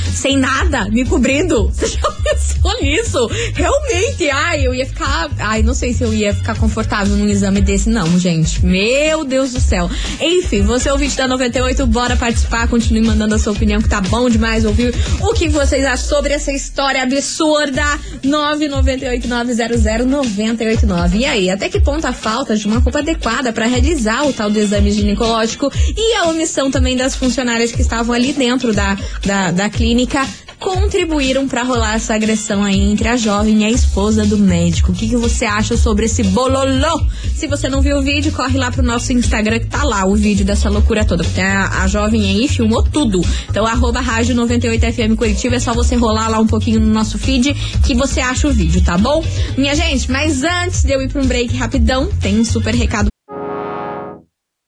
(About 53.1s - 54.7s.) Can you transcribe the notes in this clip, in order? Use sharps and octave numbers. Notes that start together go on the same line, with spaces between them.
E2 G#2 C#3 F#3 C#4 G#4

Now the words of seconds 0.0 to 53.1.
sem nada, me cobrindo. Você já pensou nisso? Realmente, ai, eu ia ficar. Ai, não sei se eu ia ficar confortável num exame desse, não, gente. Meu Deus do céu. Enfim, você o vídeo da 98, bora participar, continue mandando a sua opinião, que tá bom demais ouvir o que vocês acham sobre essa história absurda. 998-900-989. E aí, até que ponto a falta de uma roupa adequada para realizar o tal do exame ginecológico e a omissão também das funcionárias que estavam ali dentro da, da, da clínica contribuíram para rolar essa agressão aí entre a jovem e a esposa do médico. O que, que você acha sobre esse bololô? Se você não viu o vídeo, corre lá pro nosso Instagram que tá lá o vídeo dessa loucura toda. Porque a, a jovem aí filmou tudo. Então, arroba rádio 98FM Curitiba, é só você rolar lá um pouquinho no nosso feed que você acha o vídeo, tá bom? Minha gente, mas antes de eu ir pra um break rapidão, tem um super recado